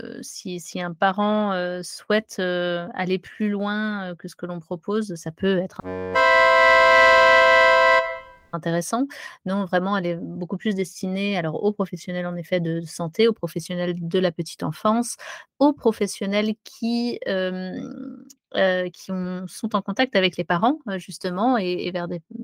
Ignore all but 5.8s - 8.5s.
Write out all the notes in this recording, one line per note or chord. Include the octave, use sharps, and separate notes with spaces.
F#2
C5 E5 B5